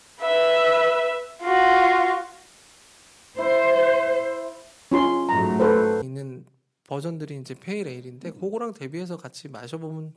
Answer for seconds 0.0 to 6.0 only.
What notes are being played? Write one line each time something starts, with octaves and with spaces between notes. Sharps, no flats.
B4 E5
F4 F#4
E4 C5
C#4 F4 C6
G#2 F#3 A3 A#5
A4 B4 C5